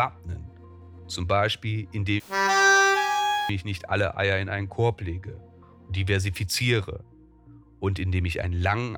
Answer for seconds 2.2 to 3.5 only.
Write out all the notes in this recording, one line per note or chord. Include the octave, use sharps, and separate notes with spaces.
G3
G4
G#5